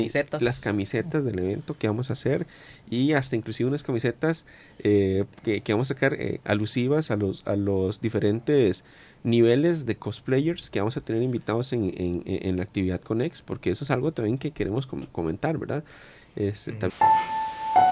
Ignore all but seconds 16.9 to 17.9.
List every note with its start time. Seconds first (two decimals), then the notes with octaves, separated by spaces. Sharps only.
17.01 A5
17.76 F#5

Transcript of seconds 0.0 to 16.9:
camisetas. Las camisetas del evento que vamos a hacer y hasta inclusive unas camisetas eh, que, que vamos a sacar eh, alusivas a los, a los diferentes niveles de cosplayers que vamos a tener invitados en, en- en la actividad Conex, porque eso es algo también que queremos com- comentar, ¿verdad? Este, tal